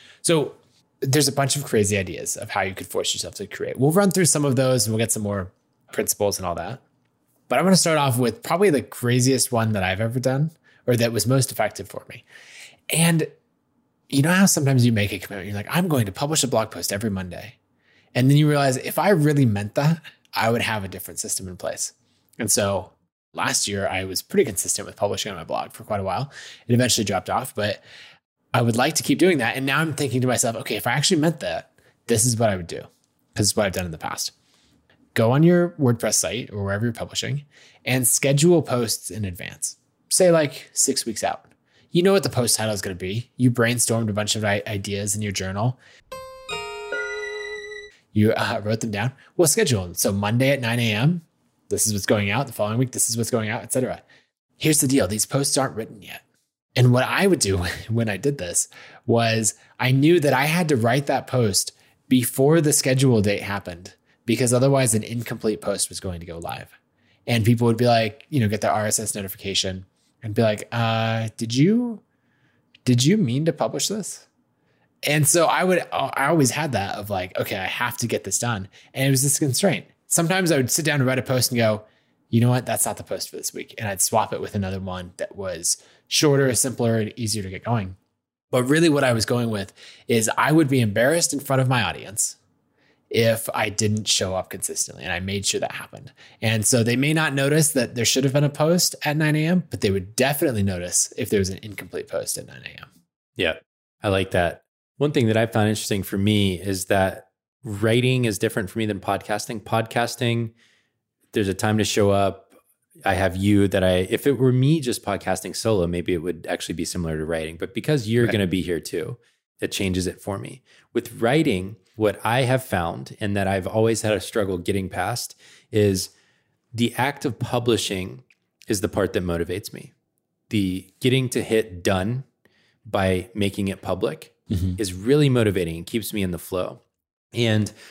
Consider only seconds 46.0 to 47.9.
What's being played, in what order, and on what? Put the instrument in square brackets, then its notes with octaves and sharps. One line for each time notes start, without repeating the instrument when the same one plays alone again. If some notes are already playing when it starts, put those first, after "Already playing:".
[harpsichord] C5
[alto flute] G#4 [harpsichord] A#4 F5 D#6
[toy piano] C5 [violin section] B6